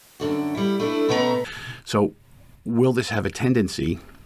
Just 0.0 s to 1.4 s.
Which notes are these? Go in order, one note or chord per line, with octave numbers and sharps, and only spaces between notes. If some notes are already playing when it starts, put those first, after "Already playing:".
F#2 D3 F#4
G3 E4
A3 D4 E4
B2 A3 B3 C#4 G4 A#5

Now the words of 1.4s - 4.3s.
So will this have a tendency